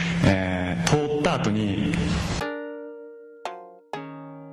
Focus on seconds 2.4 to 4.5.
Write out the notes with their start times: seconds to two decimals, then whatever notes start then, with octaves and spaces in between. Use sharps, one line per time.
2.41 D4 G#4 A#4
3.45 F3 F#3
3.93 D#3 C#4 G#4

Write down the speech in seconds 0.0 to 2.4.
えー通った後に